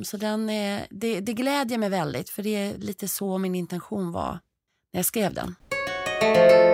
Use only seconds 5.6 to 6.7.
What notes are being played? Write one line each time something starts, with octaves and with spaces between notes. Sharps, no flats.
C#5
F#4
D#5
A3
F3
A4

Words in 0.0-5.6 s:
Så den är, det, det glädjer mig väldigt för det är lite så min intention var när jag skrev den.